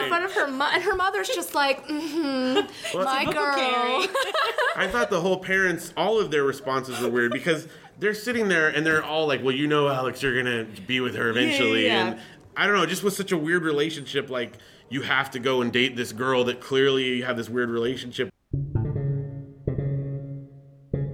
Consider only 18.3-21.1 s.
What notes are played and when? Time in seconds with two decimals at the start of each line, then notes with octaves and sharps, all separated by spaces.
18.53 C#3
18.75 A2
18.85 D3
18.96 C#3
19.67 C3
19.78 C#3
20.93 C#3